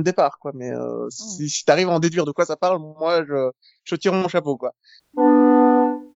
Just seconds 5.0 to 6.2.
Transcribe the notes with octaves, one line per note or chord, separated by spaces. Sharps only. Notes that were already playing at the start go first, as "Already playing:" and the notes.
B3 D4